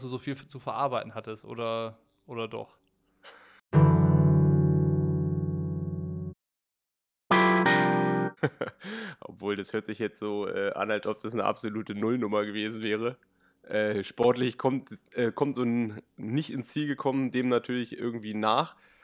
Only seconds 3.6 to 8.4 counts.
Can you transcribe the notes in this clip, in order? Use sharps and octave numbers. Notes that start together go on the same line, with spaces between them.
F#2 D3 E3
F#3 E4 F4 G4 A4 B4
C3 F3 G3 D4 G4 A#4